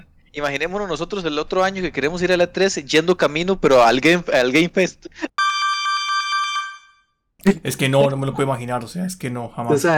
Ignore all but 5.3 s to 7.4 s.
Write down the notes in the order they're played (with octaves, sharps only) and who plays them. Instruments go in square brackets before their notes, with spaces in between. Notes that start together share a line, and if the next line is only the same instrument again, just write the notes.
[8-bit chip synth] D6 G6